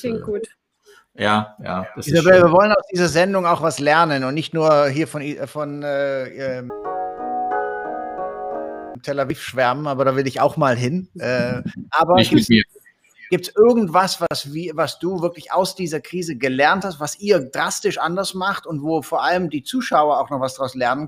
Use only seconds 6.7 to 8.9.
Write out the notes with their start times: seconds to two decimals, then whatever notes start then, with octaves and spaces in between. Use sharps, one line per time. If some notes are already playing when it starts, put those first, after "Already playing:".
Already playing: D#4 G#4
6.84 F#3 F#4 A#4
7.17 B3 D#4
7.51 F#3 G#4 B4
7.84 A#3 D#4
8.18 F#3
8.51 A#3 D#4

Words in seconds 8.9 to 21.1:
Tel Aviv schwärmen, aber da will ich auch mal hin. Äh, aber gibt es irgendwas, was, wie, was du wirklich aus dieser Krise gelernt hast, was ihr drastisch anders macht und wo vor allem die Zuschauer auch noch was daraus lernen